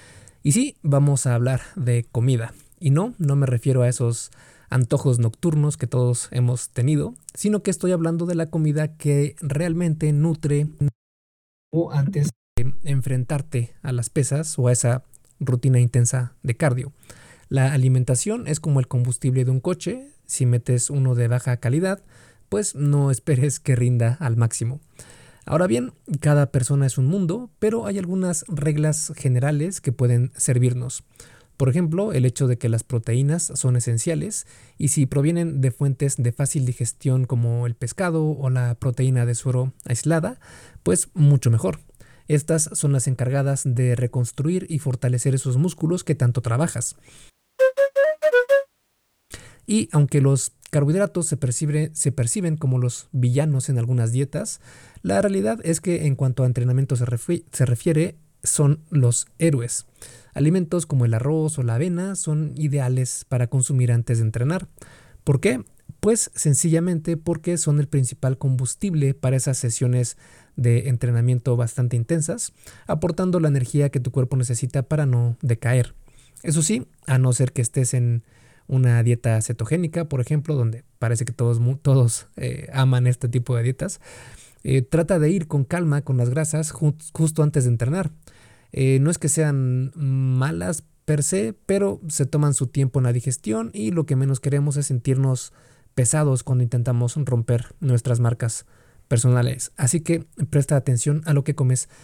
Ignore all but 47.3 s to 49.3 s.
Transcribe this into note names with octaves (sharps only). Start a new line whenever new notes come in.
C5
C#5
C#5
D#5
D#5
B4
C#5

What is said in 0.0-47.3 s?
Y sí, vamos a hablar de comida. Y no, no me refiero a esos antojos nocturnos que todos hemos tenido, sino que estoy hablando de la comida que realmente nutre o antes de enfrentarte a las pesas o a esa rutina intensa de cardio. La alimentación es como el combustible de un coche, si metes uno de baja calidad, pues no esperes que rinda al máximo. Ahora bien, cada persona es un mundo, pero hay algunas reglas generales que pueden servirnos. Por ejemplo, el hecho de que las proteínas son esenciales y si provienen de fuentes de fácil digestión como el pescado o la proteína de suero aislada, pues mucho mejor. Estas son las encargadas de reconstruir y fortalecer esos músculos que tanto trabajas.